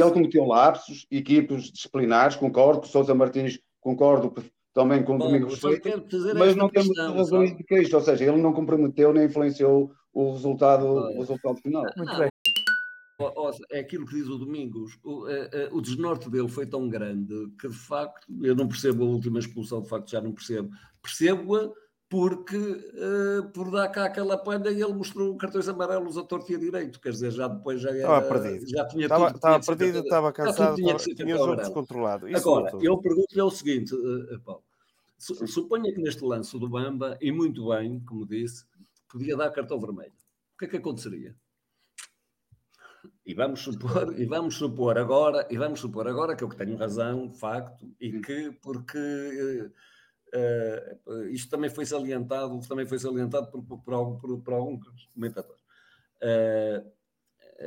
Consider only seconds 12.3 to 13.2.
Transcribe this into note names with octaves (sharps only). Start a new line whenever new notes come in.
F7
F#7
F#6